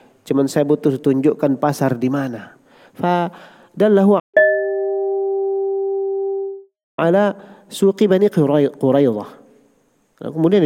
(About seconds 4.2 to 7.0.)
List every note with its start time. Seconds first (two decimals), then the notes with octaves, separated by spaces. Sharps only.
4.37 G4 D#5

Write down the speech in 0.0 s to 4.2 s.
Cuman saya butuh tunjukkan pasar di mana. Fa dallahu